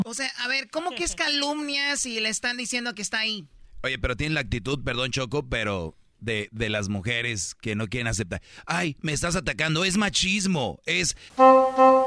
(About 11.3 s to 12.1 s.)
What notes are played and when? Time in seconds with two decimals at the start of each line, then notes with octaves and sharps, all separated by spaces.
11.39 C4
11.77 C4